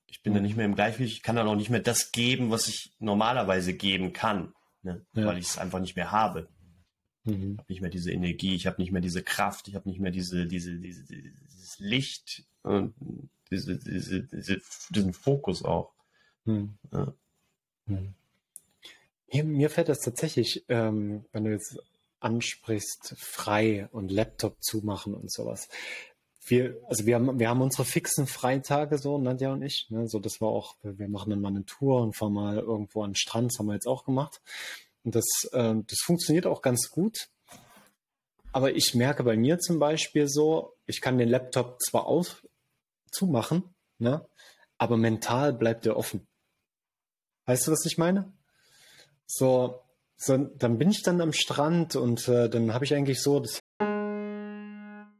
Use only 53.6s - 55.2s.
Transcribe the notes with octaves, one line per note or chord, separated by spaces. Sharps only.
G#3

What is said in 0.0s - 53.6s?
ich bin dann nicht mehr im Gleichgewicht, ich kann dann auch nicht mehr das geben, was ich normalerweise geben kann, ne? Ja. weil ich es einfach nicht mehr habe. Mhm. Ich habe nicht mehr diese Energie, ich habe nicht mehr diese Kraft, ich habe nicht mehr diese, diese, diese, dieses Licht und diese, diese, diese, diesen Fokus auch. Mhm. Ja. Mhm. Mir, mir fällt das tatsächlich, ähm, wenn du jetzt ansprichst, frei und Laptop zumachen und sowas wir, also wir haben, wir haben unsere fixen Freitage so, Nadja und ich. Ne? So, das war auch, wir machen dann mal eine Tour und fahren mal irgendwo an den Strand, das haben wir jetzt auch gemacht. Und das, äh, das funktioniert auch ganz gut. Aber ich merke bei mir zum Beispiel so, ich kann den Laptop zwar auf, zumachen, ne? aber mental bleibt er offen. Weißt du, was ich meine? So, so dann bin ich dann am Strand und äh, dann habe ich eigentlich so das